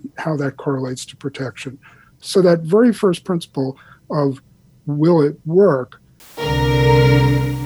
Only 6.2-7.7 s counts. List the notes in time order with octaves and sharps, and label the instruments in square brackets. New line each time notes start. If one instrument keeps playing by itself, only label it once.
[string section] C2 D3 A#4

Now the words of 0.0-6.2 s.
how that correlates to protection. So that very first principle of will it work,